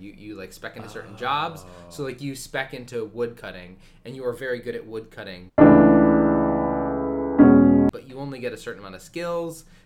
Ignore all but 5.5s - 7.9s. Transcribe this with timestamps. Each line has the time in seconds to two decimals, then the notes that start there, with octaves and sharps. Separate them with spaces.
5.58 C#2 C#3 E3 A3 D4
7.39 E2 B2 G#3 C#4